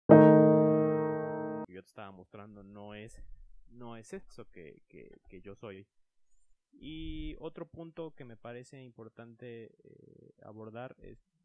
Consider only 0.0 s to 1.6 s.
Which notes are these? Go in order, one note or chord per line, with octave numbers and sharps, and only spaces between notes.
D#3 A3 D#4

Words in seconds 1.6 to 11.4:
que yo te estaba mostrando no es, no es eso que, yo soy. Y otro punto que me parece importante eh, abordar es